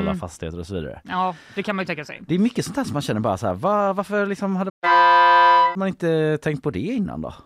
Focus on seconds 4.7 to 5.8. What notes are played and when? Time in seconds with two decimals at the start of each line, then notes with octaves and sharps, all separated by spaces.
4.84 F3 B5